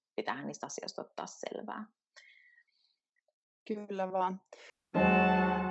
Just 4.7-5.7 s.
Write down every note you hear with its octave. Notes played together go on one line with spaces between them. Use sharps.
D#2 F#3 G#3 F#4 C5 F#5 A5